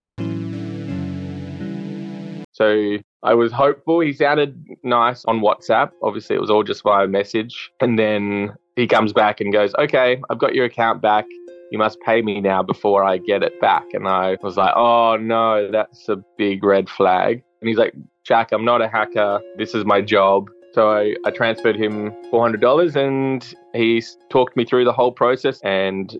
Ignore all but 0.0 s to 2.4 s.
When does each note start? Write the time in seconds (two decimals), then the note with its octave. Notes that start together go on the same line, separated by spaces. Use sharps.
0.18 A2 E3 F#3 C#4 E4
0.53 D3
0.88 F#2 C#3 E3 F#3 C#4
1.60 C#3 G3 C#4 E4